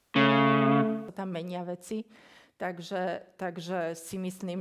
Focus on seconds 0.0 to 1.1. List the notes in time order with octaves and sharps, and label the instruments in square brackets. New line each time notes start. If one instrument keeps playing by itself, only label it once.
[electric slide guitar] C#3 [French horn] A3